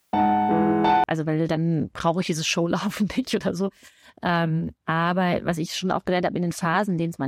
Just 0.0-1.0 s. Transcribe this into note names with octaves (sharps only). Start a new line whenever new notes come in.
G#2 F#5 A5
E3 G#3
F#5 A5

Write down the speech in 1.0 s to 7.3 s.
Also weil dann brauche ich dieses Showlaufen nicht oder so. Ähm, aber was ich schon auch gelernt habe in den Phasen, in denen es mal